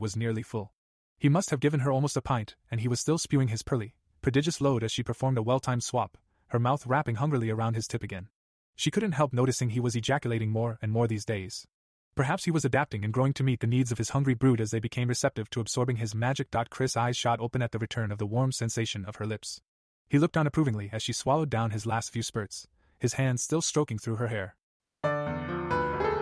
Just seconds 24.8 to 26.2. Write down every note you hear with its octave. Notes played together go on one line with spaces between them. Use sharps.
D3 D5
E2
F3
D2 B4
E1
G#4
A4